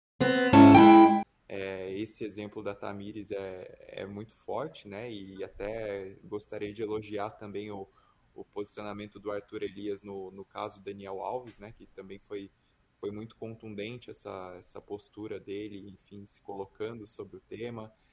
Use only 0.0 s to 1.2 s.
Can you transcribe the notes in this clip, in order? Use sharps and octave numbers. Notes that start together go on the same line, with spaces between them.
B3 C4
G#2 C#4 E4 A5
G#3 E4 G5